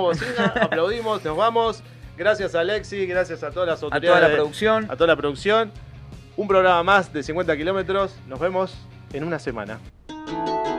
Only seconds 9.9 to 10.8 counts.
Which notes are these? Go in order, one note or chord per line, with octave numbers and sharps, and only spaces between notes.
D#4
E3 A3 D4 D#4
F#4 A4 E5 C#6
B3 D#4 E4 G#4